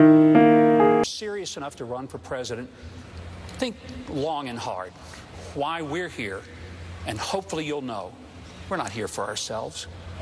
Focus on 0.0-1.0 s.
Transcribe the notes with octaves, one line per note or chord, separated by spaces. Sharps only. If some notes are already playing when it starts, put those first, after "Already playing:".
Already playing: D#3 E4
A#3
G#4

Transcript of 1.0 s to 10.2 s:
serious enough to run for president, think long and hard why we're here. And hopefully you'll know we're not here for ourselves.